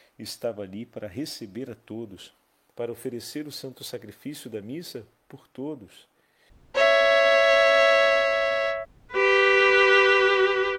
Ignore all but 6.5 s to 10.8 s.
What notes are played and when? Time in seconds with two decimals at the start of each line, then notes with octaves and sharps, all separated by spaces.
6.75 C#5 E5
9.13 G4 B4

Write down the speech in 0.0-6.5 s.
estava ali para receber a todos, para oferecer o santo sacrifício da missa por todos.